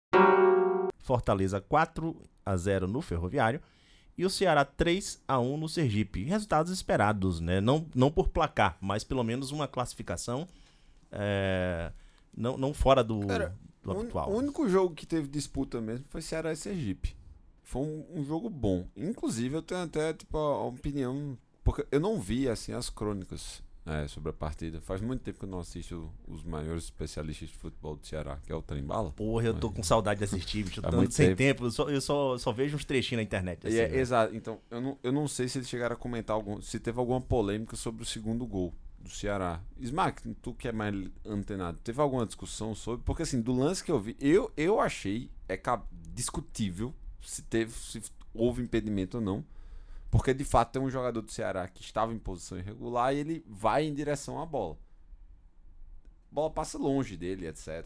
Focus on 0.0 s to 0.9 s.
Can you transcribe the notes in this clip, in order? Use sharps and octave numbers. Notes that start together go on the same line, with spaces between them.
F#3 G3 A#3